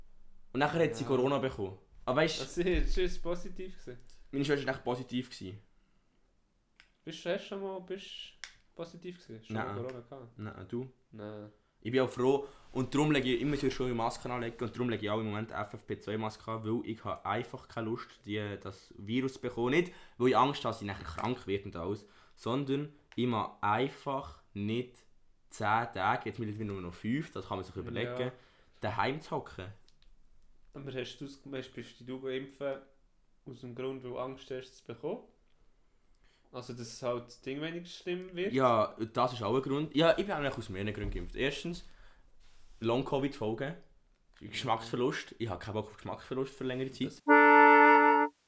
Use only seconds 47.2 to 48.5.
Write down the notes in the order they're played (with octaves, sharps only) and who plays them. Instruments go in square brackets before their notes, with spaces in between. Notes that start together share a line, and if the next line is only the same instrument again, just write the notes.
[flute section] D4 A4 A#5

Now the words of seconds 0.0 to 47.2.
Und nachher hat sie Ja. Corona bekommen. Aber weißt du, Also, das war positiv. Gewesen. meine Schwester war echt positiv. Gewesen. Bist du schon mal bist positiv gewesen? Nein. Schon mal Corona gehabt? Nein, du? Nein. Ich bin auch froh und darum lege ich immer schon Masken anlegen und darum lege ich auch im Moment FFP2-Maske an, weil ich habe einfach keine Lust, die, das Virus zu bekommen. Nicht, weil ich Angst habe, dass ich nachher krank werde und alles, sondern ich mag einfach nicht 10 Tage, jetzt mittlerweile nur noch 5, das kann man sich überlegen, Ja. daheim zu hocken. Aber hast du ausgemacht, bist du geimpft aus dem Grund, weil du Angst hast, es zu bekommen? Also, dass halt das Ding weniger schlimm wird? Ja, das ist auch ein Grund. Ja, ich bin eigentlich aus mehreren Gründen geimpft. Erstens, Long-Covid-Folgen, Geschmacksverlust. Ich habe keinen Bock auf Geschmacksverlust für längere Zeit.